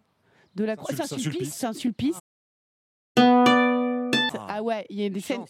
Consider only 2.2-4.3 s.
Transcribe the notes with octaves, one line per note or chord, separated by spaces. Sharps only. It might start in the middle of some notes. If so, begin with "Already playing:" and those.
B3
D5
A5